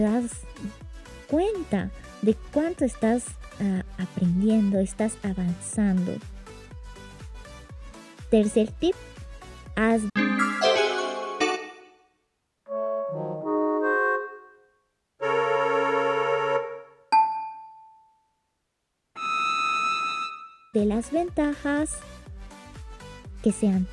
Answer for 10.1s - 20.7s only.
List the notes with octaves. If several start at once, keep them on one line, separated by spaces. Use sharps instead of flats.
G#3 C4 D4
D6 E6 F6 G#6 B6 C7
G4 A4 C5 D#5 E5 F#5
F#4 G#4 G#5 F#6
C#6
D#4 F#4 A4 F#5 D6
A3 C#5
D#3 F3 F#3
D#4 F#4 G#4
F#4 C5
C#3 A4 A#4 C#5
A5
D#6 E6